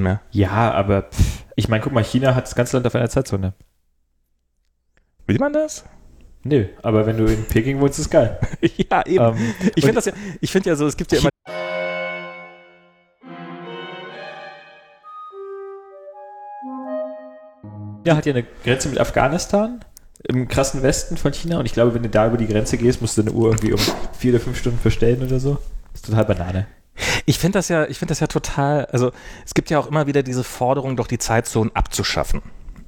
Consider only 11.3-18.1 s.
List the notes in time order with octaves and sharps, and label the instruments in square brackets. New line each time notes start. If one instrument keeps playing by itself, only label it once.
[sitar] F2 F3 D#5 [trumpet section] F4 C5 F#5
[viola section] E3 F3 C4
D#3 F#3 A#4 C5 F#5
D5 D#5 G5 G#5
[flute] D#6
G4
D5
G#5
[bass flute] C4
D#5
[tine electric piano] G#2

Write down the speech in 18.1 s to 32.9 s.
China hat ja eine Grenze mit Afghanistan im krassen Westen von China und ich glaube, wenn du da über die Grenze gehst, musst du deine Uhr irgendwie um vier oder fünf Stunden verstellen oder so. Das ist total Banane. Ich finde das ja, ich finde das ja total, also es gibt ja auch immer wieder diese Forderung, doch die Zonen abzuschaffen.